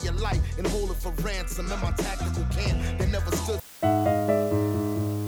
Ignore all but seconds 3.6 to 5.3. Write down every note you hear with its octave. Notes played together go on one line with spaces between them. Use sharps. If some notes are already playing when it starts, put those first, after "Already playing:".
G#2 E5 F#5
G#2 D#5 F5
G#3 D5 E5
G#2
G#2
G#2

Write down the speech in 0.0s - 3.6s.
your life and hold it for ransom. And my tactical camp that never stood